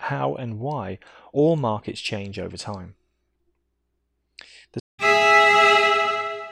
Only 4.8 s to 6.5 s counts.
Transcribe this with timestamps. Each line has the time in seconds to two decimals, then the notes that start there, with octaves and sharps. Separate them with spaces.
5.01 G#4 E5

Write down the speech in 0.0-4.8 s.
how and why all markets change over time. The